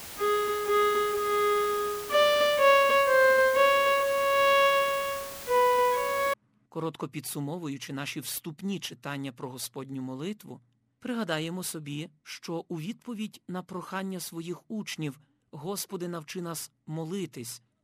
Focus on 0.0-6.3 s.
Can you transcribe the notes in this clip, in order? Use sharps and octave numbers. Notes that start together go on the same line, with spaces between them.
G#4
G#4
G#4
D5
C#5
C5
C#5
C#5
B4
C#5